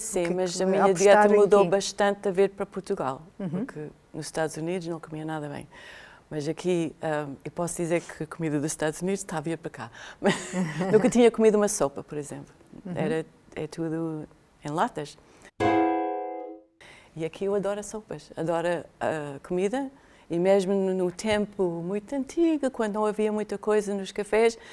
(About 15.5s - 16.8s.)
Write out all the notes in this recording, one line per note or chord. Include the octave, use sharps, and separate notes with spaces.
E4 G#4 B4 C5 F5 F#5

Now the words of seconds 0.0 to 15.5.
Sim, que mas a minha dieta mudou bastante a ver para Portugal, uhum. porque nos Estados Unidos não comia nada bem. Mas aqui, um, eh, eu posso dizer que a comida dos Estados Unidos está a vir para cá. Nunca tinha comido uma sopa, por exemplo. Uhum. Era, é tudo em latas.